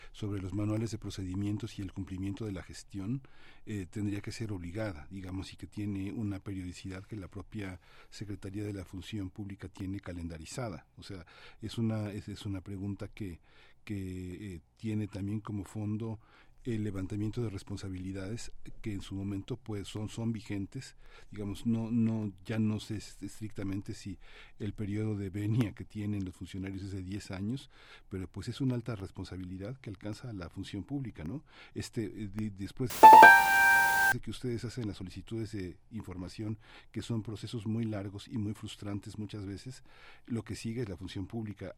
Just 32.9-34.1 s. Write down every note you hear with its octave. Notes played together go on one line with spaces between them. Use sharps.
A5
A#5
G5